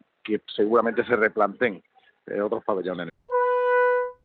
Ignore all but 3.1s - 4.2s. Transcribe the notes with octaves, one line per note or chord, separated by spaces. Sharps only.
B4